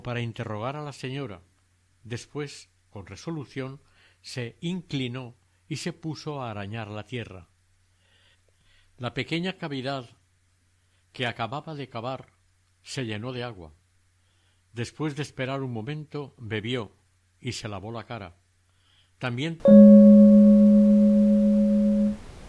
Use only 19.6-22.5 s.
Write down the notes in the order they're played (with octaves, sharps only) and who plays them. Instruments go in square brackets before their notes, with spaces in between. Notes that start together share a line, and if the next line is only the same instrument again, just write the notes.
[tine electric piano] G#3 C#5